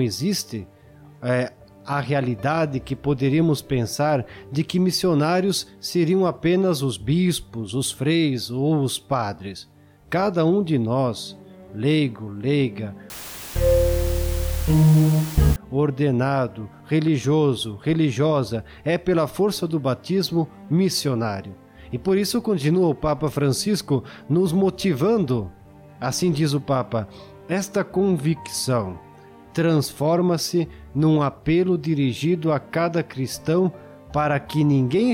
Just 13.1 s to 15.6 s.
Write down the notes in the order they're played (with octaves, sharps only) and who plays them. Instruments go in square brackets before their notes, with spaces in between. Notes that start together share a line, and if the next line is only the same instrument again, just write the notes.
[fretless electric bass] D1 [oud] F3
[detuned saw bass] D#3 [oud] E4 A#4
[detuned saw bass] G#1 [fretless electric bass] D2 [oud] A#3 G#4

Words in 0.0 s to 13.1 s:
existe é, a realidade que poderíamos pensar de que missionários seriam apenas os bispos, os freis ou os padres. Cada um de nós, leigo, leiga,